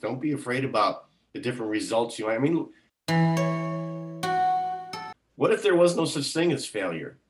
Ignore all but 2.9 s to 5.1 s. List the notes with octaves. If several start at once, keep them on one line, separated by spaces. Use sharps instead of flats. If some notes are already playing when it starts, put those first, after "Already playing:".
E3
C#5
F#4
A4